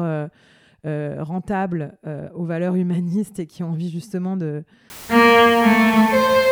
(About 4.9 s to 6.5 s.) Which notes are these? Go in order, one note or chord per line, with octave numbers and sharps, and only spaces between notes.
A#3
A3
C5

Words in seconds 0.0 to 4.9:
Euh, rentables, aux valeurs humanistes et qui ont envie justement de